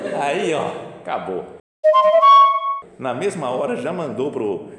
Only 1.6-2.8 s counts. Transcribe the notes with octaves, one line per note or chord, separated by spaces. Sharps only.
D#5
C6
D#5
E5
C#6